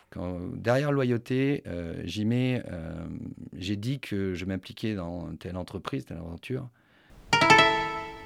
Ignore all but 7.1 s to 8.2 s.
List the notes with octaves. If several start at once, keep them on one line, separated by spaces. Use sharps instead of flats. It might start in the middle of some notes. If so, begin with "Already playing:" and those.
A#4
E4
A4
E5